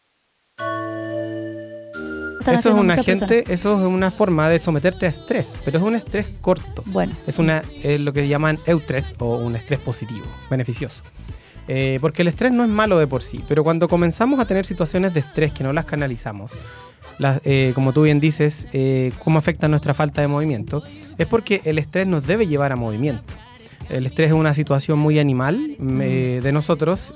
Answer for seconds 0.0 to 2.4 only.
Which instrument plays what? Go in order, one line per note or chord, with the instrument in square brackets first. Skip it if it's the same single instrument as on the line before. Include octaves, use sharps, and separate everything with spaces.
[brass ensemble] A2 [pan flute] D5 [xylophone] E5 C#6 F#6
[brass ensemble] D#2 [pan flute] F6